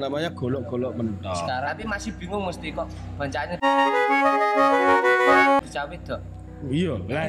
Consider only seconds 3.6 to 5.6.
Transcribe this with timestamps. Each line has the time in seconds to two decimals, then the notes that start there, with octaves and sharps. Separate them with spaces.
3.62 C#4 A#5
3.78 A#5
3.86 G#4
3.93 B4
4.09 C#4 C#5
4.25 D#5
4.32 G#4
4.40 D#5
4.56 C#4 D#5
4.72 B4
4.79 F#4
4.88 A#4
5.03 F#4 B4
5.19 B4
5.27 C#4 D#5
5.34 C#5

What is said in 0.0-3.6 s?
namanya golok-golok mentok. Sekarang tapi masih bingung mesti kok bancaannya